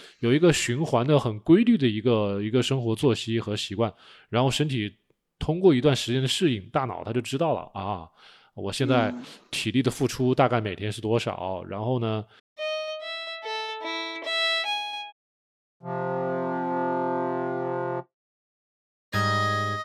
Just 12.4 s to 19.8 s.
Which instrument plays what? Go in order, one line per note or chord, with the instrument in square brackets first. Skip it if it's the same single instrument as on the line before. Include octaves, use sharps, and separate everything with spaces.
[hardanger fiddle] D#5
E5
A4
E4
E5
G#5
[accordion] C3 F3
[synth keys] G#2 G3 G#6 [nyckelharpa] D#5